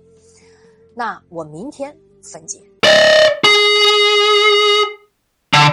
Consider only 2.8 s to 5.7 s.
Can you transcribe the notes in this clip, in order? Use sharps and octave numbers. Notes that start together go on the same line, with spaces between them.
D5 D#5
G#4
D3